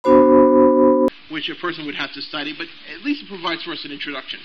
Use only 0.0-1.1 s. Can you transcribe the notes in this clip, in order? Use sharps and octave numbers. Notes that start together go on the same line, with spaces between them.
B3 D4 F#4 C5 B5